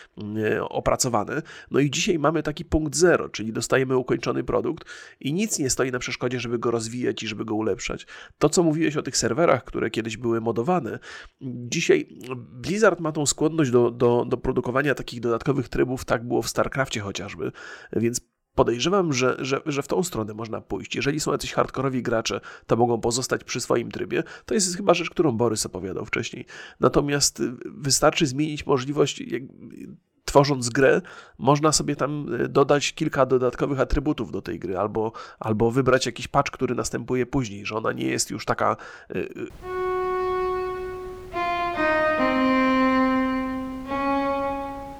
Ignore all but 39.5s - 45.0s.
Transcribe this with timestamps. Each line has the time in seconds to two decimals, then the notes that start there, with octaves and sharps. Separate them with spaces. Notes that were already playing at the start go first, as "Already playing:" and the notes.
39.65 F#4
41.33 F4
41.75 D#4
42.18 C4
43.86 C#4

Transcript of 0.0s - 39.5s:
mm, opracowane. No i dzisiaj mamy taki punkt zero, czyli dostajemy ukończony produkt i nic nie stoi na przeszkodzie, żeby go rozwijać i żeby go ulepszać. To, co mówiłeś o tych serwerach, które kiedyś były modowane, dzisiaj Blizzard ma tą skłonność do, do, do produkowania takich dodatkowych trybów, tak było w StarCraftie chociażby, więc podejrzewam, że, że, że w tą stronę można pójść. Jeżeli są jacyś hardkorowi gracze, to mogą pozostać przy swoim trybie. To jest chyba rzecz, którą Borys opowiadał wcześniej. Natomiast wystarczy zmienić możliwość tworząc grę, można sobie tam e, dodać kilka dodatkowych atrybutów do tej gry, albo, albo wybrać jakiś patch, który następuje później, że ona nie jest już taka e,